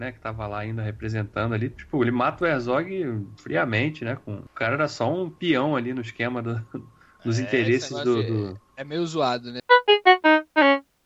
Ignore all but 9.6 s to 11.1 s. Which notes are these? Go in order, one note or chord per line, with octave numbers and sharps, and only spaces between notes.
B4
G#4
F#4
D#4
D#4
C#4